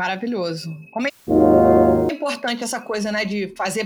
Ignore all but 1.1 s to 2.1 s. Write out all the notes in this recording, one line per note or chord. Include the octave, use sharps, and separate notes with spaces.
G#1 D#2 D#3 F#3 D#4 F4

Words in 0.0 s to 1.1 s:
maravilhoso. Como é